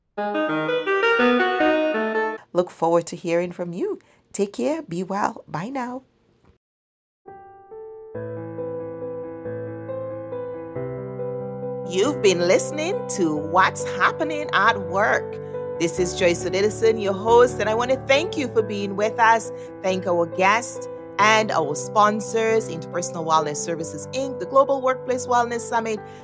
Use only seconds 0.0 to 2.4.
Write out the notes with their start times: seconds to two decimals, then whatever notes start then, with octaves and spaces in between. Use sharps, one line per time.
0.18 G#3
0.35 D#4
0.49 D#3
0.68 B4
0.87 G4
1.03 A#4
1.19 B3
1.40 F#4
1.60 D#4
1.94 A3
2.15 A4